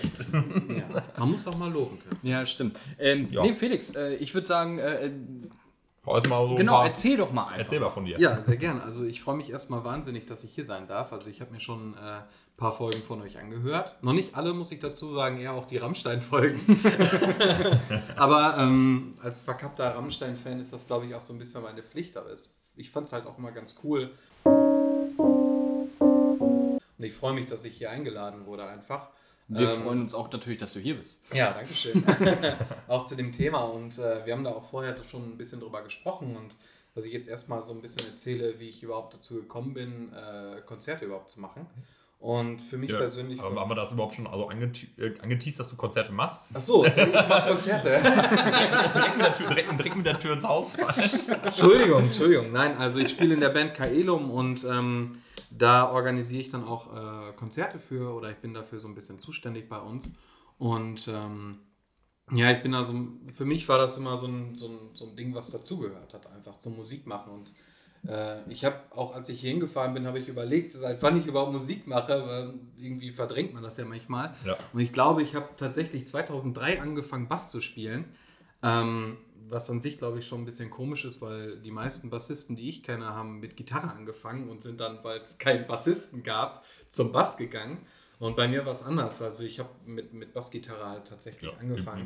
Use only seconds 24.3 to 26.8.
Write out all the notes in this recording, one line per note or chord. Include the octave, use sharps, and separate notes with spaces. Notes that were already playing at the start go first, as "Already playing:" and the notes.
C#4 D#4
D#4
C4 D4
C4 D4
B3 C#4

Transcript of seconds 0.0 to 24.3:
schlecht. Ja. Man muss auch mal loben können. Ja, stimmt. Ähm, Ja. Nee, Felix, äh, ich würde sagen, äh, Mal so ein genau, paar- erzähl doch mal einfach. Erzähl mal von dir. Ja, sehr gern. Also ich freue mich erstmal wahnsinnig, dass ich hier sein darf. Also ich habe mir schon äh, ein paar Folgen von euch angehört. Noch nicht alle, muss ich dazu sagen, eher auch die Rammstein-Folgen. Aber ähm, als verkappter Rammstein-Fan ist das, glaube ich, auch so ein bisschen meine Pflicht. Aber es, ich fand es halt auch immer ganz cool.